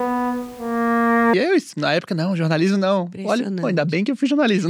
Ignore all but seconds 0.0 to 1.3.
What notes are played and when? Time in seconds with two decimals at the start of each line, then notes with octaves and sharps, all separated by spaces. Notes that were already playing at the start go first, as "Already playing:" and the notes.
Already playing: B3
0.58 A#3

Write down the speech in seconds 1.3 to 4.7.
E eu, na época, não, jornalismo não. Olha, pô, ainda bem que eu fiz jornalismo.